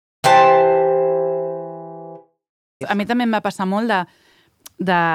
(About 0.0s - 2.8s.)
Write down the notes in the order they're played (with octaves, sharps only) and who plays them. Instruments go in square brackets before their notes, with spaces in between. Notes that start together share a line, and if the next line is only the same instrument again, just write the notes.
[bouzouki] E3 G4 C5 A5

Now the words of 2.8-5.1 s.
És, a mi també em va passar molt de, de,